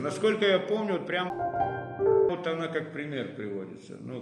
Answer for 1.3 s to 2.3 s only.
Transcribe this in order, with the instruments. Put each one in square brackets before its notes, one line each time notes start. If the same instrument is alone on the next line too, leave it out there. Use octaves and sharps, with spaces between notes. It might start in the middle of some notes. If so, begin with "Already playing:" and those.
Already playing: [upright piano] F4 G5
F5
F5
G5
G4
A4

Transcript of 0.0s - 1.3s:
Насколько я помню, вот прям